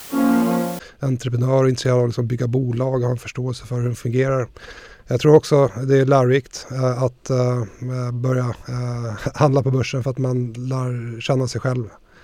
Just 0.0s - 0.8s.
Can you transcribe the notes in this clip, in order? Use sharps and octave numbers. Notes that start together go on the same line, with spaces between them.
F3 A#3 C#4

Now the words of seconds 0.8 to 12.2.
entreprenör och intresserad av att liksom bygga bolag och ha en förståelse för hur det fungerar. Jag tror också det är lärorikt uh, att uh, börja handla på börsen för att man lär känna sig själv.